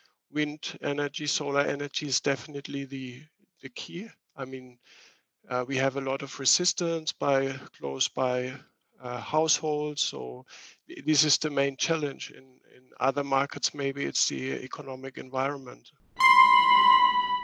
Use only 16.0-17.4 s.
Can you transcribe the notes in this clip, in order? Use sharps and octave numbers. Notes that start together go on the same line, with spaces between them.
B5 C6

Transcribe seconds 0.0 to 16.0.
wind energy, solar energy is definitely the the key. I mean, uh, we have a lot of resistance by close by households, so this is the main challenge. In in other markets, maybe it's the economic environment.